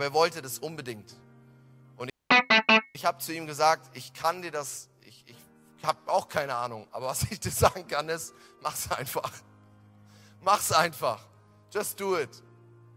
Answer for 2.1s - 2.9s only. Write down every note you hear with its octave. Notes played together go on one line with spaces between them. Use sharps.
B3
A3
A3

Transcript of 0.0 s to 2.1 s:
er wollte das unbedingt. Und